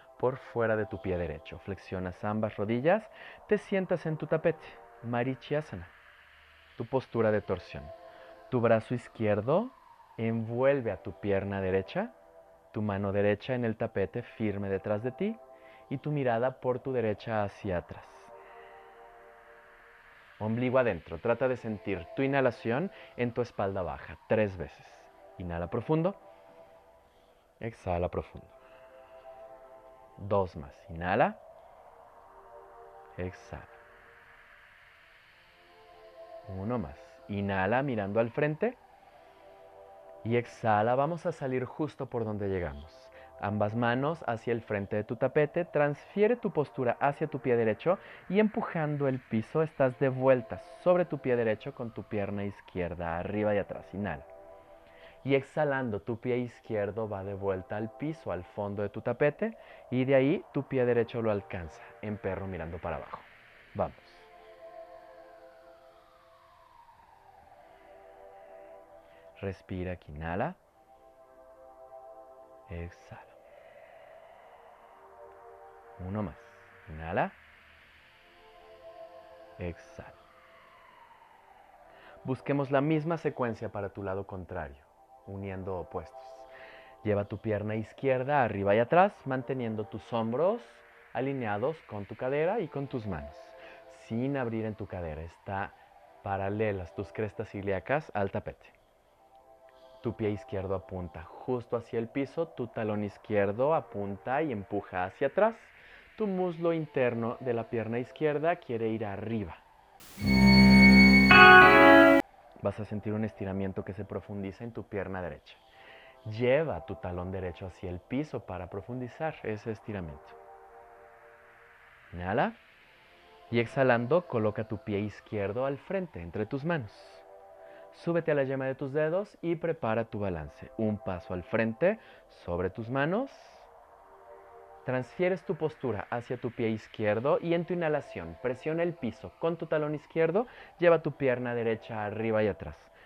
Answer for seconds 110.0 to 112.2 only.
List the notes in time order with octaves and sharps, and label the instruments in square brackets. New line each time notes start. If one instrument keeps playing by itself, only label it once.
[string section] C2 C#7
[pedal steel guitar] F#4 G#4
C#4 E4